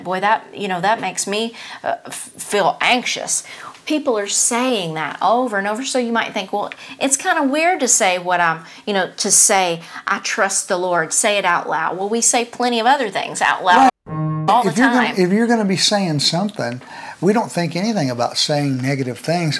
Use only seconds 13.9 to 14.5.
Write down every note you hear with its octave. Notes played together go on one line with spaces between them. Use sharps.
D#3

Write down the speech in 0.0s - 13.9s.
Boy, that, you know, that makes me uh, feel anxious people are saying that over and over. So you might think, well, it's kind of weird to say what I'm, you know, to say, I trust the Lord, say it out loud. Well, we say plenty of other things out loud right.